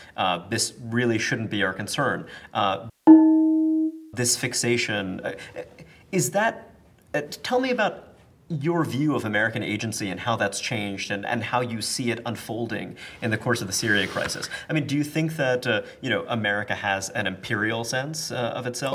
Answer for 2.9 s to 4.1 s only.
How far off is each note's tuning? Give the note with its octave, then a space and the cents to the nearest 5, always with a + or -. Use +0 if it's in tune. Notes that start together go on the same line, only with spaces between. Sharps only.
D#4 +30